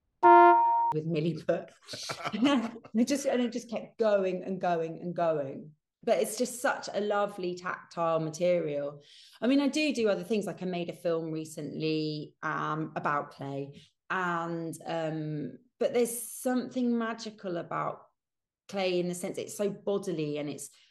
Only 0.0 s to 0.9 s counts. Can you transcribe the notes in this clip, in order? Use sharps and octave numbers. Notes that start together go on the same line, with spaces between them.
F4 A#5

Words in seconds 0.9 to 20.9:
with milliput. and it just and it just kept going and going and going but it's just such a lovely tactile material. I mean, I do do other things. Like I made a film recently um, about clay, and um, but there's something magical about clay in the sense it's so bodily and it's